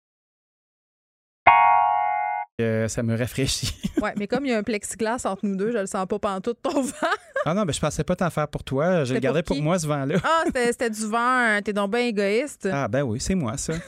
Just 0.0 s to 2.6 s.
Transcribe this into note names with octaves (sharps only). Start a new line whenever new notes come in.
F5 F#5 G#5 A#5 C#6